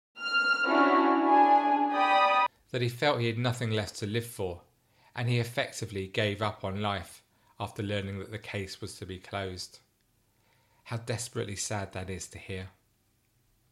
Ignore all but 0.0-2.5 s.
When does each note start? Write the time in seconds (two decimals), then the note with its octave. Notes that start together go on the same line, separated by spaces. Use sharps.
0.20 F6
0.65 C#4 D4 E4 F#4
1.25 D4 G#4 G#5
1.92 D5 G5 B5 D#6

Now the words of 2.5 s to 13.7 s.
that he felt he had nothing left to live for and he effectively gave up on life after learning that the case was to be closed. How desperately sad that is to hear.